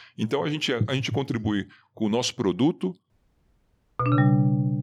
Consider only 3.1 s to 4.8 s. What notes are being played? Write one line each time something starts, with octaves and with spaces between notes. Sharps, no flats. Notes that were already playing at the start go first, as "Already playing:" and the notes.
B2
D4
C#3
G3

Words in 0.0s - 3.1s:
Então a gente, a gente contribui com o nosso produto,